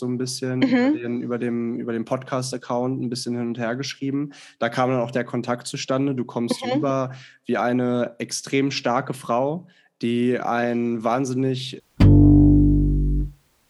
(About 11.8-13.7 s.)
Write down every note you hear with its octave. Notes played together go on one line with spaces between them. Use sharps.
G1 D4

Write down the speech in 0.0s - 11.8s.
ein bisschen mhm. über, den, über, dem, über den Podcast-Account ein bisschen hin und her geschrieben. Da kam dann auch der Kontakt zustande. Du kommst mhm. rüber wie eine extrem starke Frau, die ein wahnsinnig